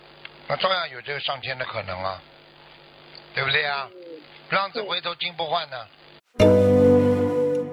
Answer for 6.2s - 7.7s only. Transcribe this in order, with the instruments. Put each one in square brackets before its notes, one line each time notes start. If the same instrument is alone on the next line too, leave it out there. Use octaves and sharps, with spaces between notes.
[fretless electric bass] G2 [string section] D3 F3 B3 [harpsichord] D#4 A4 [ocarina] B4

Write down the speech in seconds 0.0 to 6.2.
那照样有这个上天的可能啊，对不对啊？嗯浪子回头金不换呢，